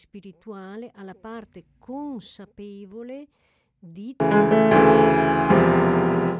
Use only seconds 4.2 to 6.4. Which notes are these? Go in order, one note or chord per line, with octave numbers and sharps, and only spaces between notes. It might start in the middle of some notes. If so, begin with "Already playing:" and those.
Already playing: D2 C#3 E3
G#3
A3
D2 C#3 E3
E1 E2 C3 F3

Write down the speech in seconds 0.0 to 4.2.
spirituale, alla parte consapevole di